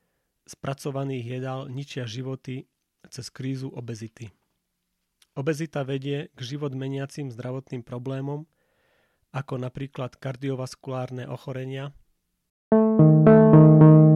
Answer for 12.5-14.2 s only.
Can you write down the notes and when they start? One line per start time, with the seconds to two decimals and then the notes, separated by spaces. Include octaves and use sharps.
12.72 A3
12.99 D#3
13.26 A3
13.53 D#3
13.81 D#3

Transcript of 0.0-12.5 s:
spracovaných jedál ničia životy cez krízu obezity. Obezita vedie k život meniacim zdravotným problémom, ako napríklad kardiovaskulárne ochorenia,